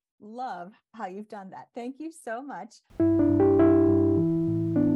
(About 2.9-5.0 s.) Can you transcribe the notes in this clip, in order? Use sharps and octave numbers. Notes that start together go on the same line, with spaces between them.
G2 E4
D4
G2
G4
G2 E4
G2
E3
A2
B3 D4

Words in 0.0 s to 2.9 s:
love how you've done that. Thank you so much.